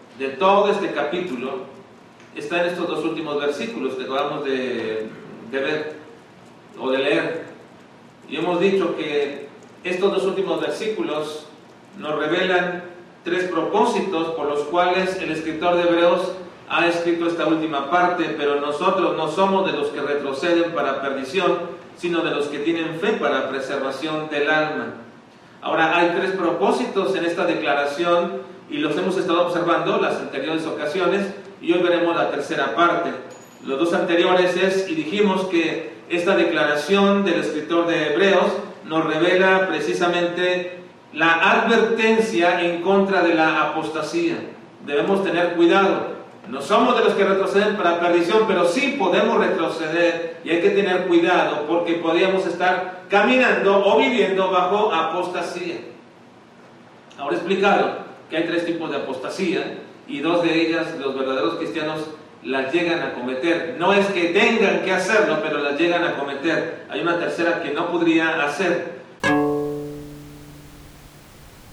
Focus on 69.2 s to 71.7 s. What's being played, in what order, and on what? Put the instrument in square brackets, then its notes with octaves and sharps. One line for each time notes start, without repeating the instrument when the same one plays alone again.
[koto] D3 C5 C#5